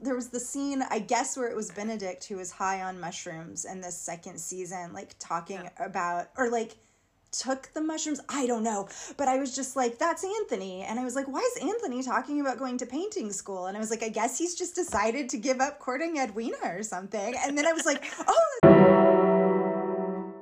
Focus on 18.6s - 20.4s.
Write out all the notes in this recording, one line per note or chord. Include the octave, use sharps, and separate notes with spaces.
E3 F#3 G3 E4 C#5